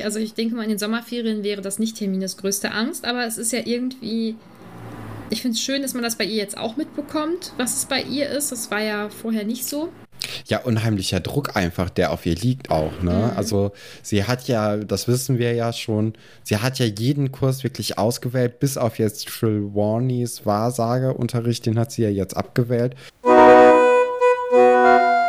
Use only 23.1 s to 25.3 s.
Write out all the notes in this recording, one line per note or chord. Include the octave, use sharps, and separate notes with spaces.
B3 D#4 F#4 B4
A#4
B4
B4
B4
B3 F#4 B4
F5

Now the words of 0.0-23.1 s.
Also ich denke mal, in den Sommerferien wäre das nicht Hermines größte Angst, aber es ist ja irgendwie. Ich finde es schön, dass man das bei ihr jetzt auch mitbekommt, was es bei ihr ist. Das war ja vorher nicht so. Ja, unheimlicher Druck einfach, der auf ihr liegt auch. Ne? Mhm. Also sie hat ja, das wissen wir ja schon, sie hat ja jeden Kurs wirklich ausgewählt, bis auf jetzt Trelawney's Wahrsageunterricht, den hat sie ja jetzt abgewählt.